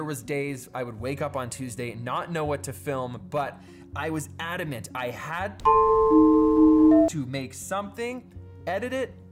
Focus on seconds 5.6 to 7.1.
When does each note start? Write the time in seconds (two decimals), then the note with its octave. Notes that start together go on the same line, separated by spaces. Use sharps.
5.65 A4 A5 C6
5.89 A4
6.10 D#4
6.34 A4
6.56 D#4
6.78 D#4
6.91 E5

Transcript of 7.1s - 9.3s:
to make something, edit it,